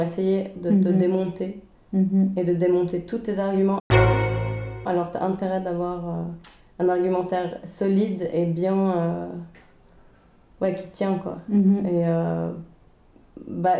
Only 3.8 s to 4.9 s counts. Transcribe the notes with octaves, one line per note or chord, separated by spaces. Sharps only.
A1 A2 F#4 A#4 C5 C#7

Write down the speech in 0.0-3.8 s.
essayer de te Mhm. démonter Mhm. et de démonter tous tes arguments.